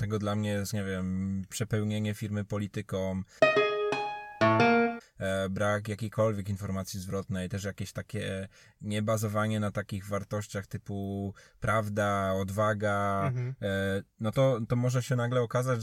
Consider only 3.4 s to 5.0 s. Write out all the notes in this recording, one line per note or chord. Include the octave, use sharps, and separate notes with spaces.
D#5
G#4
G#5
A2
A#3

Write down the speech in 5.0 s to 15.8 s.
e, brak jakiejkolwiek informacji zwrotnej, też jakieś takie niebazowanie na takich wartościach typu prawda, odwaga, mhm. e, no to, to może się nagle okazać,